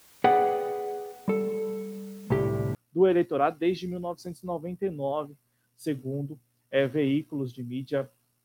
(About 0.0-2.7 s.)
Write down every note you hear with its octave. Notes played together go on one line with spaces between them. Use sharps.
G#4 B4 D5 F#5 G5
G3 A4
C2 A2 D3 G4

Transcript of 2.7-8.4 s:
do eleitorado desde 1999, segundo é, veículos de mídia